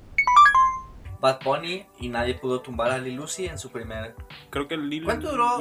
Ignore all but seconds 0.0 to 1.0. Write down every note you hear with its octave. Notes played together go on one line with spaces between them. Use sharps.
C#7
B5
D6
G#6
C6